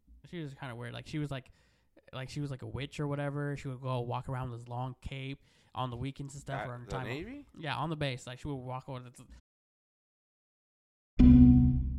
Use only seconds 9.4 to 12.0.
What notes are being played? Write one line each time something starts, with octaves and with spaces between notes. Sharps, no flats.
D#1 C2 B3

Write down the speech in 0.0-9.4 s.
she was kind of weird. Like she was like like she was like a witch or whatever. She would go walk around with this long cape on the weekends and stuff. or on the time Navy. yeah, on the base. Like she would walk over this